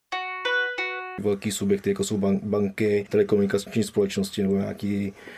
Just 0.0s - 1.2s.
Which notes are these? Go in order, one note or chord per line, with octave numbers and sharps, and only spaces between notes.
F#4
B4
F#4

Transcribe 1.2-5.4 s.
velký subjekty, jako jsou banky, telekomunikační společnosti nebo nějaký